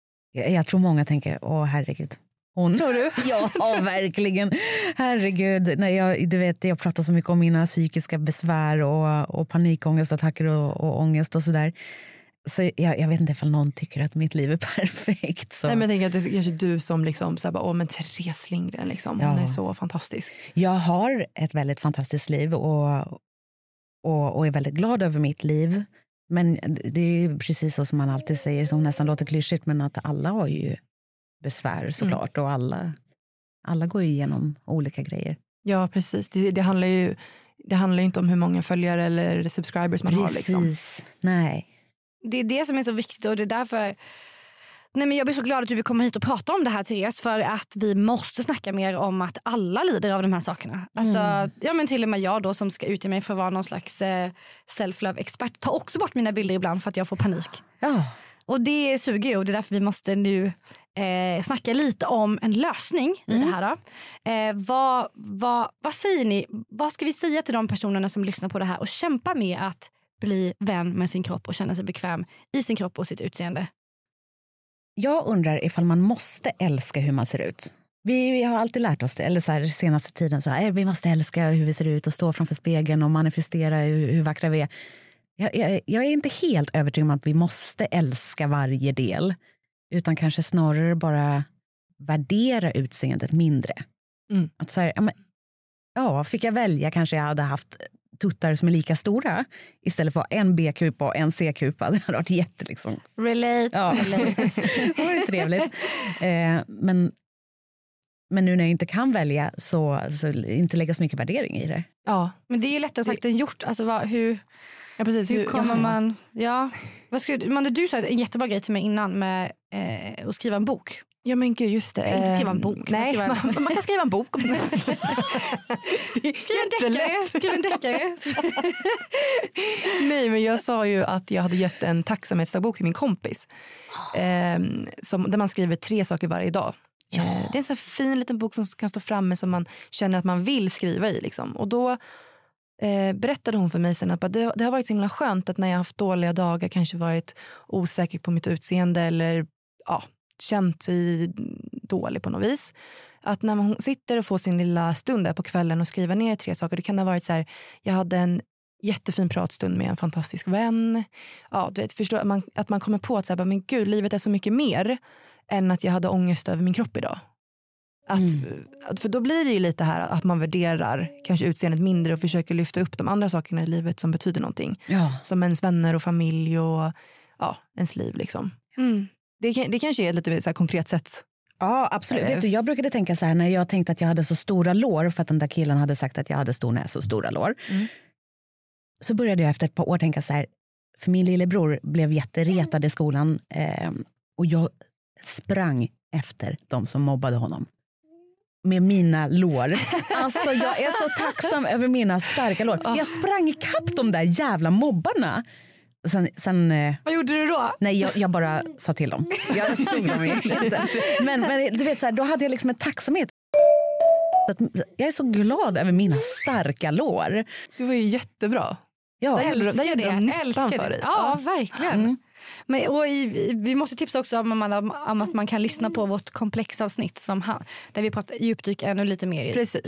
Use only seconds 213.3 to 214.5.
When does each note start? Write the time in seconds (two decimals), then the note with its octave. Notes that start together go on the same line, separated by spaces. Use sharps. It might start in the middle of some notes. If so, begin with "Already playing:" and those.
213.54 D5
213.59 E5
214.00 E5
214.33 F#5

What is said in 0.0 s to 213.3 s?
Jag, jag tror många tänker, åh herregud. Hon. Tror du? ja, verkligen. Herregud. När jag, du vet, jag pratar så mycket om mina psykiska besvär och, och panikångestattacker och, och ångest och sådär. Så jag, jag vet inte ifall någon tycker att mitt liv är perfekt. Så. Nej, men jag tänker att det är kanske du som liksom, så här, bara, åh men Therese Lindgren, liksom, hon Ja. är så fantastisk. Jag har ett väldigt fantastiskt liv och, och, och är väldigt glad över mitt liv. Men det är ju precis så som man alltid säger, som nästan låter klyschigt, men att alla har ju besvär såklart. Och alla, alla går ju igenom olika grejer. Ja precis, det, det, handlar ju, det handlar inte om hur många följare eller subscribers man har. Liksom. Precis. Nej. Det är det som är så viktigt och det är därför Nej, men jag blir så glad att du vill komma hit och prata om det här Therese för att vi måste snacka mer om att alla lider av de här sakerna. Alltså, ja, men till och med jag då som ska utge mig för att vara någon slags eh, self-love-expert tar också bort mina bilder ibland för att jag får panik. Ja. Och det suger ju och det är därför vi måste nu eh, snacka lite om en lösning i det här. Då. Eh, vad, vad, vad säger ni? Vad ska vi säga till de personerna som lyssnar på det här och kämpar med att bli vän med sin kropp och känna sig bekväm i sin kropp och sitt utseende? Jag undrar ifall man måste älska hur man ser ut. Vi, vi har alltid lärt oss det, eller så här, senaste tiden, så här, "Eh, vi måste älska hur vi ser ut och stå framför spegeln och manifestera hur, hur vackra vi är. Jag, jag, jag är inte helt övertygad om att vi måste älska varje del, utan kanske snarare bara värdera utseendet mindre. Mm. Att så här, ja, men, ja, fick jag välja kanske jag hade haft tuttar som är lika stora istället för en B-kupa och en C-kupa. Det hade varit jätte liksom, Relate, Ja. relate. det var trevligt. Eh, men, men nu när jag inte kan välja så, så inte lägga så mycket värdering i det. Ja, Men det är ju lättare sagt än gjort. Alltså, vad, hur, ja precis. hur kommer ja. man... Ja. Vad skulle, Amanda, du sa en jättebra grej till mig innan med eh, att skriva en bok. Ja men gud just det. Inte skriva en Eh, bok, Nej, skriva en- Man, man kan skriva en bok om är Skriv en deckare! Skriv en deckare. Nej men jag sa ju att jag hade gett en tacksamhetsdagbok till min kompis. Eh, som, där man skriver tre saker varje dag. Eh, det är en så här fin liten bok som kan stå framme som man känner att man vill skriva i. Liksom. Och då eh, berättade hon för mig sen att det, det har varit så himla skönt att när jag haft dåliga dagar kanske varit osäker på mitt utseende eller ja, känt sig dålig på något vis. Att när hon sitter och får sin lilla stund där på kvällen och skriver ner tre saker, det kan ha varit så här, jag hade en jättefin pratstund med en fantastisk vän. Ja, du vet, förstå, att, man, att man kommer på att så här, men gud, livet är så mycket mer än att jag hade ångest över min kropp idag. Att, att- För då blir det ju lite här att man värderar kanske utseendet mindre och försöker lyfta upp de andra sakerna i livet som betyder någonting. Ja. Som ens vänner och familj och ja, ens liv. Liksom. Mm. Det, det kanske är ett lite så konkret sätt. Ja, absolut. Eh, Vet du, jag brukade tänka så här när jag tänkte att jag hade så stora lår för att den där killen hade sagt att jag hade stor näsa och stora lår. Mm. Så började jag efter ett par år tänka så här, för min lillebror blev jätteretad i skolan eh, och jag sprang efter de som mobbade honom. Med mina lår. Alltså jag är så tacksam över mina starka lår. Jag sprang ikapp de där jävla mobbarna. Sen, sen eh, Vad gjorde du då? Nej, jag, jag bara sa till dem. Jag stod dem i. Men, men du vet, så här, då hade jag liksom en tacksamhet.